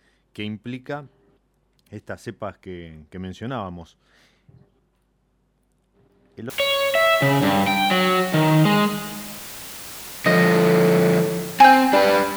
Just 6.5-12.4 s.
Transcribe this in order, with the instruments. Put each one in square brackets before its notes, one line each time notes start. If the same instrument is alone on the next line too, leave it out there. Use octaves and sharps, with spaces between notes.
[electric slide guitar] C#5
E5
C#3
G2
G5
F#3
D#3
G#3
[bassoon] A2 [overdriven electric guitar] D3 F3 [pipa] D#5
[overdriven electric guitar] C4 [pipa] G5 G#5
[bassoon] G3 [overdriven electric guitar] D4 B4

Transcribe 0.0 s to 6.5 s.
que implica estas cepas que, que mencionábamos. El